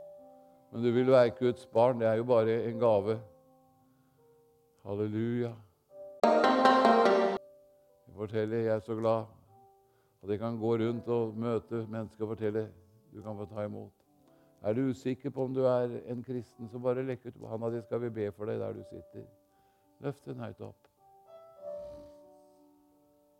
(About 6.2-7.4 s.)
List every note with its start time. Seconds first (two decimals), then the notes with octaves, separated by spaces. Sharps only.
6.23 A#3 D#4
6.44 C4
6.65 C4
6.85 A#3
7.05 G3